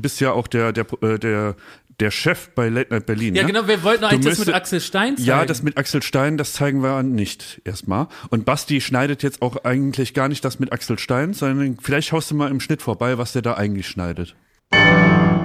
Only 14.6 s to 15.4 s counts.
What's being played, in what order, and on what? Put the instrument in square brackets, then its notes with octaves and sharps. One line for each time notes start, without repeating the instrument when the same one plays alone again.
[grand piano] A1 C#7 F#7 [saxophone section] G2 D3 [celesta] A6
[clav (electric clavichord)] F#2 E3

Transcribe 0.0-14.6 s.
bist ja auch der der äh, der der Chef bei Late Night Berlin. Ja, ne? genau, wir wollten eigentlich das müsste- mit Axel Stein zeigen. Ja, das mit Axel Stein, das zeigen wir nicht erstmal. Und Basti schneidet jetzt auch eigentlich gar nicht das mit Axel Stein, sondern vielleicht schaust du mal im Schnitt vorbei, was der da eigentlich schneidet.